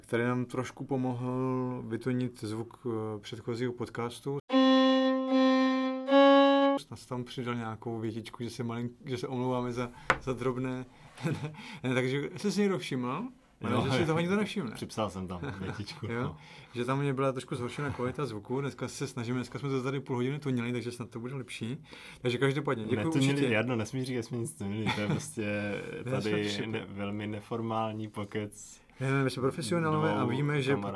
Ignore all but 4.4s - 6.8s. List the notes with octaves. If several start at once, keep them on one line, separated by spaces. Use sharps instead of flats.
C4
C4
C#4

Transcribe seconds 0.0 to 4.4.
který nám trošku pomohl vytonit zvuk eh, předchozího podcastu.